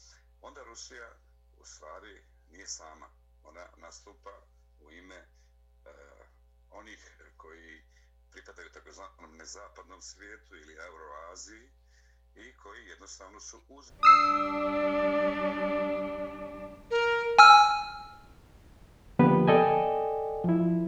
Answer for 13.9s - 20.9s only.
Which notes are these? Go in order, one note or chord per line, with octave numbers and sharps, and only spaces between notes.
G3 D4 D#6 E6 C7
A#4
G#5 E6 F6
D3 F3 A#3 B3 G4 B4
A4 D5 D#5 G5 G#5
F3 E4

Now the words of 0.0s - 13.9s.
onda Rusija u stvari nije sama. Ona nastupa u ime e, onih koji pripadaju takozvanom nezapadnom svijetu ili Euroaziji i koji jednostavno su uz